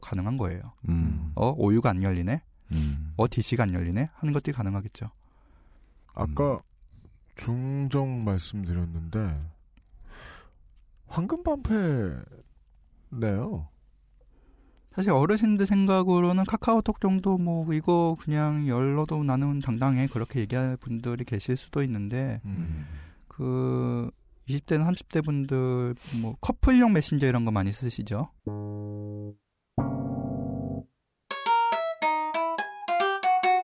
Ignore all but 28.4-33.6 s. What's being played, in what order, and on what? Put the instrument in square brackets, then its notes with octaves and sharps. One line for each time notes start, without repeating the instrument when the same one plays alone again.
[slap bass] G#2
G1 C3 A#3 C#4
[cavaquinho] C#5
A#4
E5
D#4
E4
G#5
F4
G4
F#4
F#4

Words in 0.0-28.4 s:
가능한 거예요. 음. 어 오유가 안 열리네. 음. 어 DC가 안 열리네 하는 것들이 가능하겠죠. 아까 중정 말씀드렸는데 황금 반패네요. 사실 어르신들 생각으로는 카카오톡 정도 뭐 이거 그냥 열러도 나는 당당해 그렇게 얘기할 분들이 계실 수도 있는데 음. 그 20대나 30대 분들 뭐 커플용 메신저 이런 거 많이 쓰시죠.